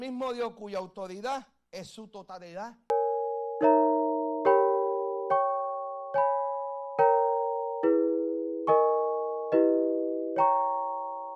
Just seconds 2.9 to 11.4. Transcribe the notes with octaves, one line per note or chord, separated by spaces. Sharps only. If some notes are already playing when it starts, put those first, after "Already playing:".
Already playing: A#4 C#5 G#5
D#4 A#4 C#5 E5 A#5
G4 A#4 C#5 G5 B5
C#5 G5 C#6
C#5 G#5 B5
A#4 C#5 G5 A#5
E4 G#4 B4
A#4 D#5 G#5 C#6
E4 G4 B4 D#5
C#5 G5 A#5 C#6